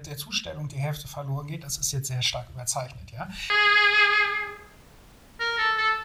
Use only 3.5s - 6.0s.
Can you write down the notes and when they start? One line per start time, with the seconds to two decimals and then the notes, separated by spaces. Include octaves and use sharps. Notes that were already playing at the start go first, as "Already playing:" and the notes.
Already playing: G#4
5.40 A#4
5.58 A4
5.77 A4